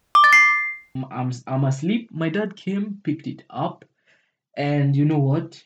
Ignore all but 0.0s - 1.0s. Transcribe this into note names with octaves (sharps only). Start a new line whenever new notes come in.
D6
A6
C7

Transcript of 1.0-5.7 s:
I'm I'm asleep. My dad came, picked it up, and you know what?